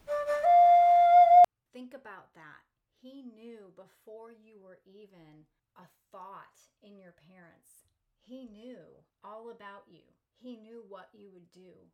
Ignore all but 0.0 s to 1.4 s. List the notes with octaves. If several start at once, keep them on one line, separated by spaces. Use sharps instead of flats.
D5
D5
F5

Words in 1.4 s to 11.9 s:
think about that. He knew before you were even a thought in your parents, he knew all about you. He knew what you would do